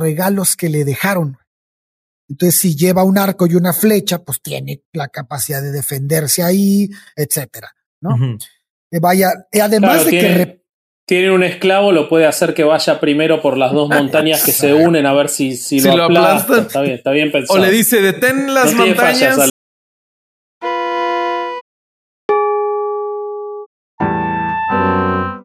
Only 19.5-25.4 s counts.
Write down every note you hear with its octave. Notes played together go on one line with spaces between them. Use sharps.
F4 B4
G#4
E2 A2 G3 A5
F#2 G3 B3 C4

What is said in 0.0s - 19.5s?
regalos que le dejaron. Entonces, si lleva un arco y una flecha, pues tiene la capacidad de defenderse ahí, etcétera, ¿no? Eh, vaya, eh, además de que tiene un esclavo, lo puede hacer que vaya primero por las dos montañas que se unen a ver si, si, lo, aplasta. Está bien, está bien pensado. O le dice, detén las montañas